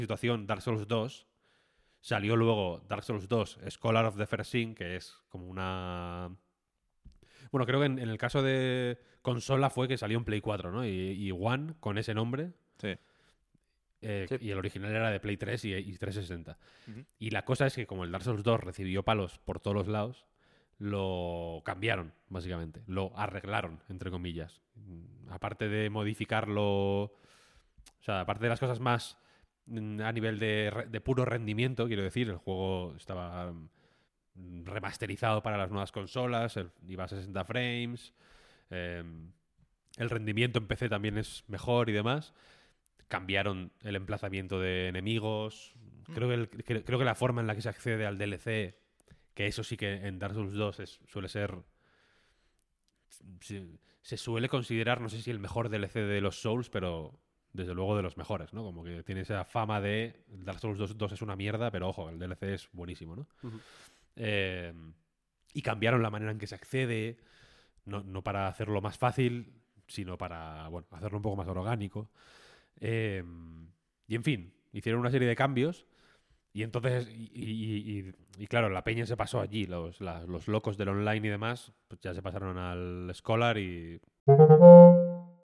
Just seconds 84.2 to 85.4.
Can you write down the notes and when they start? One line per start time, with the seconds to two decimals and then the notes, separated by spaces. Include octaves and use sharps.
84.28 C#3
84.38 D#3
84.49 D#3
84.60 F3